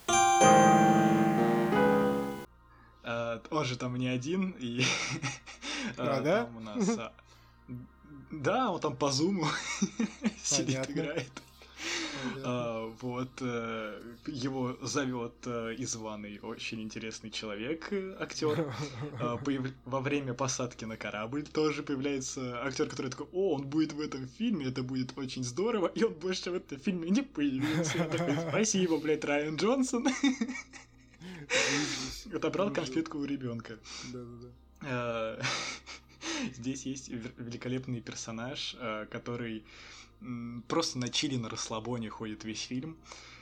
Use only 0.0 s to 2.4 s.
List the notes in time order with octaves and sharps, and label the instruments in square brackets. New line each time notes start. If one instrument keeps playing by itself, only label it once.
[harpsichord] F4 G5 [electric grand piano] D6
[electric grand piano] A#1 D#3 G#3 [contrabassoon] A2 [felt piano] C5 D#6 [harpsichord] G5
[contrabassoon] A#2
[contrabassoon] C#2 [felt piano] G#4 B4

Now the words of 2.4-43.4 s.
А, он же там не один, и... А, да? Там у нас... а, Да, он там по зуму сидит, играет. А, Вот, э, его зовет э, из ванной очень интересный человек, э, актер. А, Во время посадки на корабль тоже появляется актер, который такой, о, он будет в этом фильме, это будет очень здорово, и он больше в этом фильме не появился. Такой, Спасибо, блядь, Райан Джонсон. Отобрал конфетку у ребенка. Э, Здесь есть великолепный персонаж, который просто на чили на расслабоне ходит весь фильм.